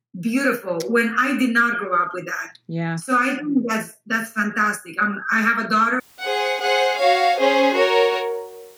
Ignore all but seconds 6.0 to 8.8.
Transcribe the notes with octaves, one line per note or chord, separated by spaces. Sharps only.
G#4 C5 F#5
G#4 C5 F#5
F#4 C#5 F5
C#4 G#4 C5
F#4 A#4 C#5